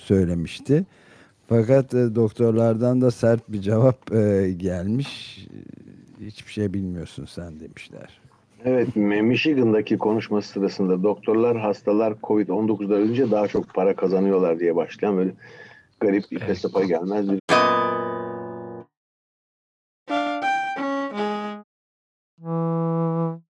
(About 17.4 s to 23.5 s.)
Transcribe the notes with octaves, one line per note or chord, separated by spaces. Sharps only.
F#2 A#2 B3 D#5
D4 F5
G5
C#4
G#3 G#4
E3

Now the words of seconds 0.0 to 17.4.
söylemişti. Fakat e, doktorlardan da sert bir cevap e, gelmiş. Hiçbir şey bilmiyorsun sen demişler. Evet, Michigan'daki konuşması sırasında doktorlar hastalar Covid-19'da ölünce daha çok para kazanıyorlar diye başlayan böyle garip bir hesapa gelmez bir